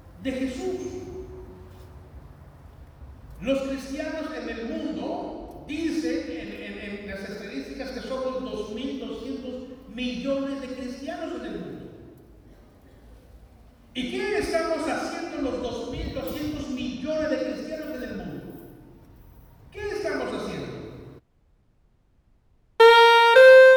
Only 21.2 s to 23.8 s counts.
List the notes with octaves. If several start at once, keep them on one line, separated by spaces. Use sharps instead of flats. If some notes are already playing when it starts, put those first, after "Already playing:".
A#4
C5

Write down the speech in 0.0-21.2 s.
de Jesús. Los cristianos